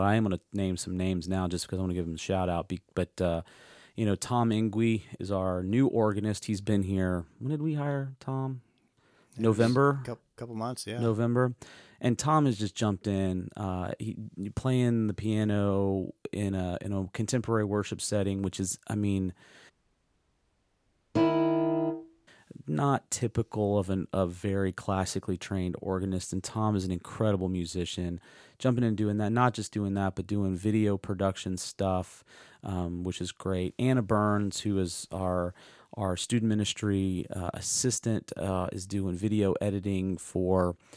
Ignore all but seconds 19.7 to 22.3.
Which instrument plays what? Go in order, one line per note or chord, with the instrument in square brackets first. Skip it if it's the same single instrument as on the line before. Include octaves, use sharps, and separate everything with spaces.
[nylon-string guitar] D#3 E4